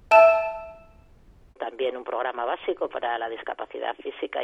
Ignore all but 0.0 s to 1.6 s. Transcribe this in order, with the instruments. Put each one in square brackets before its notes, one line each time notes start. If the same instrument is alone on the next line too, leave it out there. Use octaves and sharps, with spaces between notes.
[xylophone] E5 A5 E6 E7